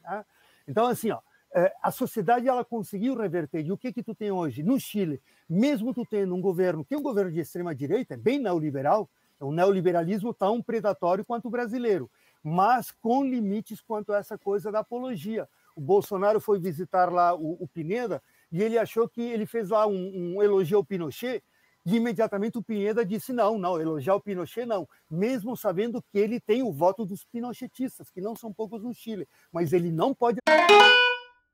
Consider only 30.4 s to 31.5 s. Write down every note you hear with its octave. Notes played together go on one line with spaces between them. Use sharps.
D#4
F4
G#4
B4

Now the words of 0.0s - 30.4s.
tá? Então, assim, ó, é, a sociedade ela conseguiu reverter. E o que que tu tem hoje? No Chile, mesmo tu tendo um governo que é um governo de extrema direita, é bem neoliberal, é um neoliberalismo tão predatório quanto o brasileiro, mas com limites quanto a essa coisa da apologia. O Bolsonaro foi visitar lá o, o Pineda, e ele achou que ele fez lá um, um elogio ao Pinochet, e imediatamente o Pineda disse: não, não, elogiar o Pinochet não, mesmo sabendo que ele tem o voto dos pinochetistas, que não são poucos no Chile, mas ele não pode